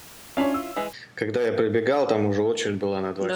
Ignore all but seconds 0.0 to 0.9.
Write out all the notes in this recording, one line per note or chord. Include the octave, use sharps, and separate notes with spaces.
C#4 D4 E4 F4 C#5 F5
E6
E3 G#3